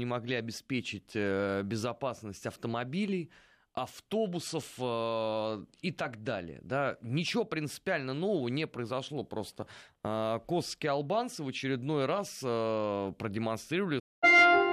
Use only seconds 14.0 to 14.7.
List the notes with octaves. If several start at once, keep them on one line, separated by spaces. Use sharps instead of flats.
F4 F5
F4
G4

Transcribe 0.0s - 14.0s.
могли обеспечить э, безопасность автомобилей, автобусов э, и так далее. Да? Ничего принципиально нового не произошло. Просто э, косовские албанцы в очередной раз э, продемонстрировали